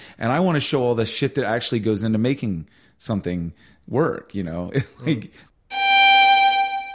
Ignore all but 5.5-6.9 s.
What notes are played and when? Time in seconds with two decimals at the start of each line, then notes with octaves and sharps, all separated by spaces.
5.77 G5